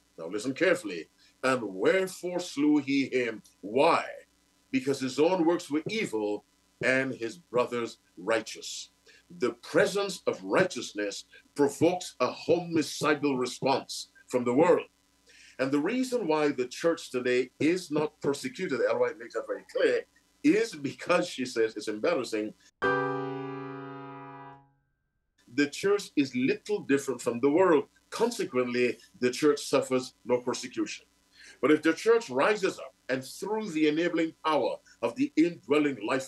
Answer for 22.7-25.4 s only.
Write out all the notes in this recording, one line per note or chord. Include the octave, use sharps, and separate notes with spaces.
C#3 G4 B4 D6 G6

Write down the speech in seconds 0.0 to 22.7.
Now listen carefully. And wherefore slew he him? Why? Because his own works were evil, and his brother's righteous the presence of righteousness provokes a homicidal response from the world. And the reason why the church today is not persecuted, White makes that very clear, is because she says it's embarrassing.